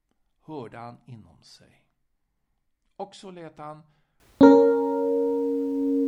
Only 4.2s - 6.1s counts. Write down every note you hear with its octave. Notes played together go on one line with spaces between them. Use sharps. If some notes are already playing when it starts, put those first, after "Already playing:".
C#4 A#4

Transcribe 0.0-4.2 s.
hörde han inom sig. Och så lät han